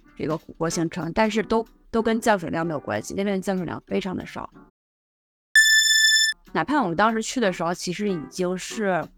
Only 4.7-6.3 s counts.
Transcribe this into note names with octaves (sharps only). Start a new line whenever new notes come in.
A6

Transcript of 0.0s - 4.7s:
这个湖泊形成，但是都都跟降水量没有关系，那边降水量非常的少，